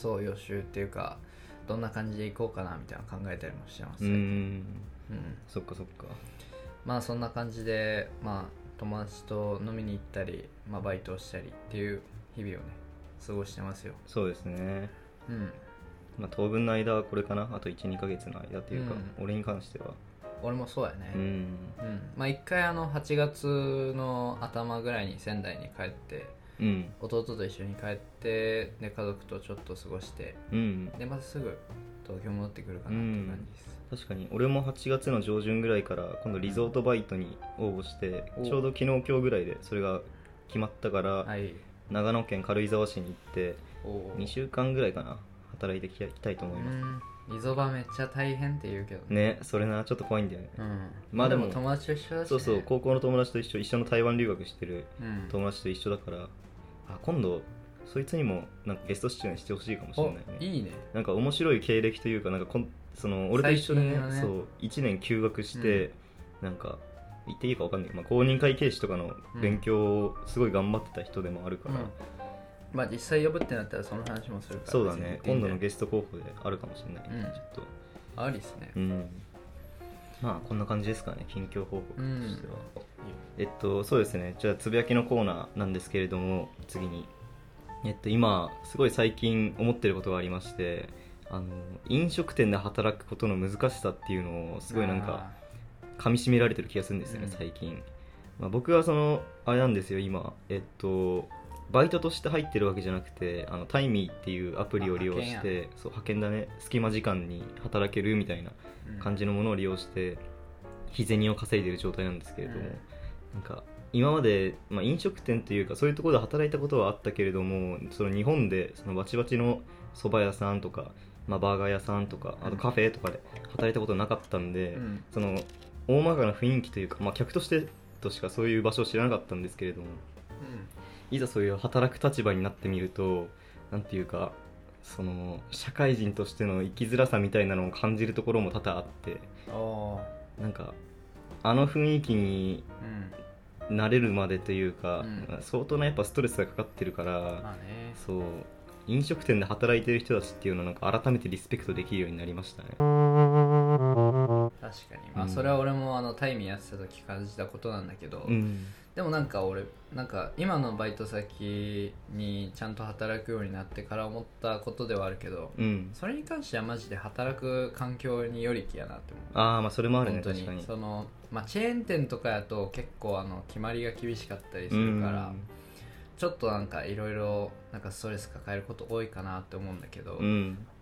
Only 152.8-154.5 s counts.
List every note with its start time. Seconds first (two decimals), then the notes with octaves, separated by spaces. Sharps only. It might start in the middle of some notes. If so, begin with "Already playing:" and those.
Already playing: D3
153.78 C3
153.95 A#2
154.11 C3
154.28 A#2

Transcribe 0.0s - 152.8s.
そう予習っていうかどんな感じでいこうかなみたいなの考えたりもしてます。うねん。うん。そっかそっか。まあそんな感じでまあ友達と飲みに行ったり、まあ、バイトをしたりっていう日々をね過ごしてますよ。そうですね。うんまあ当分の間はこれかな。あと12ヶ月の間というか、うん。俺に関しては。俺もそうやね。うん。うん。まあ一回あの8月の頭ぐらいに仙台に帰って うん。弟と一緒に帰ってで家族とちょっと過ごしてうん。でまたすぐ東京戻ってくるかなって感じです、確かに。俺も8月の上旬ぐらいから今度リゾートバイトに応募して、お。ちょうど昨日今日ぐらいでそれが決まったから、はい。長野県軽井沢市に行っておお2週間ぐらいかな 働いてきたいと思います、うん。リゾバめっちゃ大変って言うけどね。それなちょっと怖いんだよね、うん。ままあでもも友達と一緒だし、ね、そうそう高校の友達と一緒一緒の台湾留学してるうん。友達と一緒だからあ今度そいつにもなんかゲスト出演してほしいかもしれないね。おいいね。なんか面白い経歴というかなんかこんその俺と一緒でねね。そう1年休学して、なんか言っていいか分かんない、まあ、公認会計士とかの勉強をすごい頑張ってた人でもあるから、うんまあ実際呼ぶってなったらその話もするから。そうだね。今度のゲススト候補であるかもしれない、うん。ちょっと。トありっすね。うん。まあこんな感じですかね。近況報告としては、いいよえっとそうですね。じゃあつぶやきのコーナーなんですけれども次に。えっと今すごい最近思ってることがありましてあの飲食店で働くことの難しさっていうのをすごいなんか噛み締められてる気がするんですよね、うん。最近、まあ、僕はそのあれなんですよ今。えっとバイトとして入ってるわけじゃなくてあのタイミーっていうアプリを利用しあてそう派遣だね。隙間時間に働けるみたいなうん。感じのものを利用して日銭を稼いでる状態なんですけれども、うん。なんか今まで、まあ、飲食店というかそういうところで働いたことはあったけれどもその日本でそのバチバチの蕎麦屋さんとか、まあ、バーガー屋さんとかあとカフェとかで働いたことなかったんで、うん。その大まかな雰囲気というか、まあ、客としてとしかそういう場所を知らなかったんですけれどもいざそういう働く立場になってみるとなんていうかその社会人としての生きづらさみたいなのを感じるところも多々あってなんかあの雰囲気にうん。慣れるまでというか、うん。相当なやっぱストレスがかかってるから、まあね。そう飲食店で働いてる人たちっていうのをなんか改めてリスペクトできるようになりましたね。